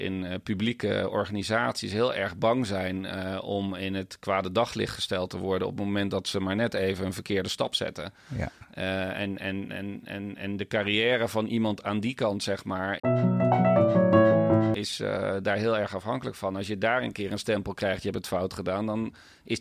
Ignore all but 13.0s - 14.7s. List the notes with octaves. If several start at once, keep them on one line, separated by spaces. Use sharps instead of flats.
B2 E5
F#3
B2 E5
F#5
F#3
E5
A2 D5
F#3 C#5
A2 C#5
E3
A2